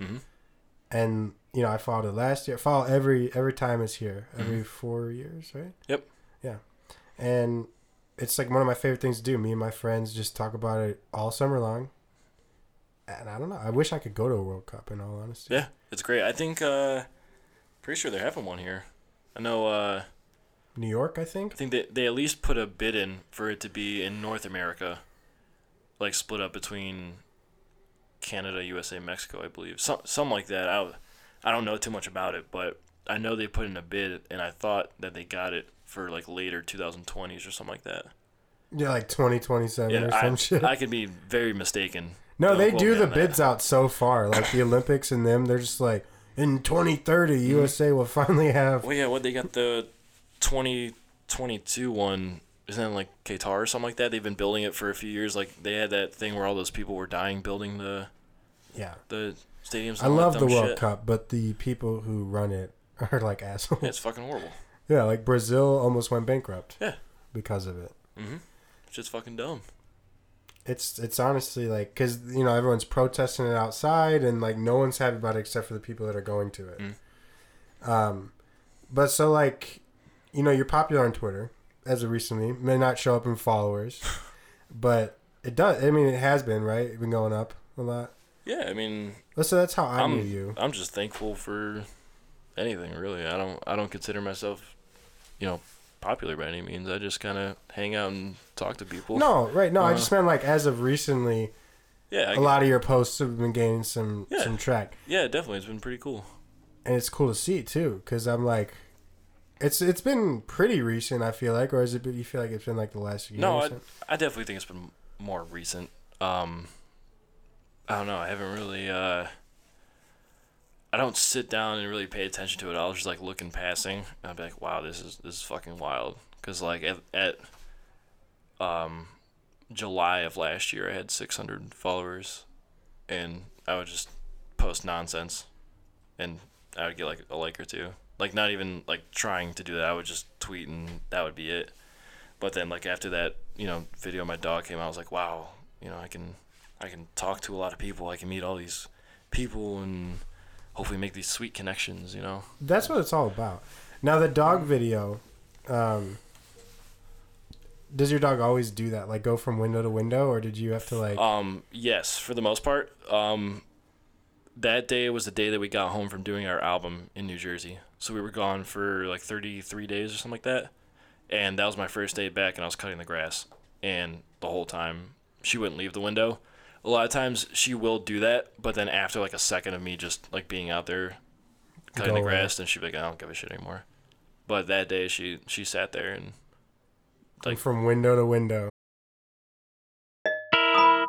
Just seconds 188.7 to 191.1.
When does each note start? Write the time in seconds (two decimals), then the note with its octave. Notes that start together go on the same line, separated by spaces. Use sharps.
190.26 D#5
190.53 E4 A#4
190.75 B5 D#6